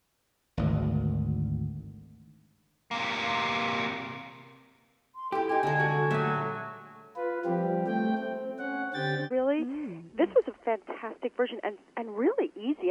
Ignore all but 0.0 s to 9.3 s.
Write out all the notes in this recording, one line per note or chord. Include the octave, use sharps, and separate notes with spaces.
G#1 D2
C3 A#3
C6
E4 G4 A4
D#4 G4 G#5
C2 D3 G#3
F#4 A4
A#2 F#3 G3 A3 E5 G#5
F4 B4
F3 G3 C4 G4
A3 G5
C4
C#4 F#5
D3 C4 G4 G5 A6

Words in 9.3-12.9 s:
Really, mm. this was a fantastic version and and really easy.